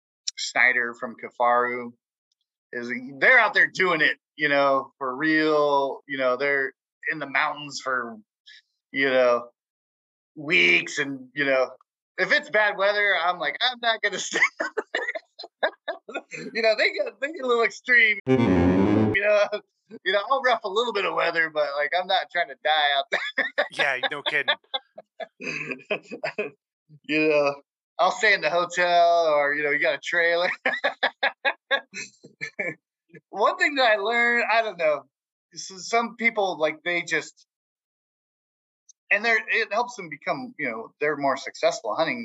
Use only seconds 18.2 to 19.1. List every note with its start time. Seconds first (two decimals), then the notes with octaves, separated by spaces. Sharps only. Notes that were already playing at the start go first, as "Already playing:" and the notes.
18.28 C3
18.37 A#2
18.47 F#2
18.56 F2
18.66 F#2
18.76 G2
18.85 G#2
18.95 A2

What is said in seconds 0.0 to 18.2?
Snyder from Kifaru is they're out there doing it, you know, for real. You know, they're in the mountains for you know weeks, and you know, if it's bad weather, I'm like, I'm not gonna stay. you know, they get they get a little extreme.